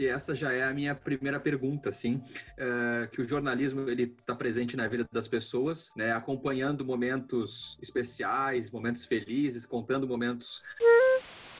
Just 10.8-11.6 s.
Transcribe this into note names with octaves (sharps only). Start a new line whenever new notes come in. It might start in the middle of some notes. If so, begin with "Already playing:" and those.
A#4
C5